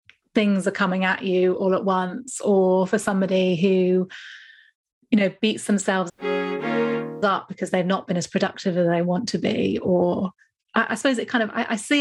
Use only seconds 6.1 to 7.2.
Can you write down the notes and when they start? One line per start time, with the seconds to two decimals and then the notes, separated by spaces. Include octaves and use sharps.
6.21 F#3 C#4 G#4
6.62 D#3 A#3 C#4 F4 A#4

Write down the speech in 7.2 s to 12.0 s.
up because they've not been as productive as they want to be or I, suppose it kind of I, I see